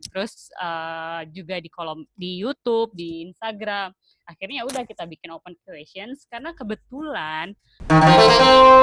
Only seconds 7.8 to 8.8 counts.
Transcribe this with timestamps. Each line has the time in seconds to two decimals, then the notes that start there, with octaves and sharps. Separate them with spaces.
7.90 D#3
8.01 D#3
8.07 F3
8.18 A3
8.28 A#3
8.39 C4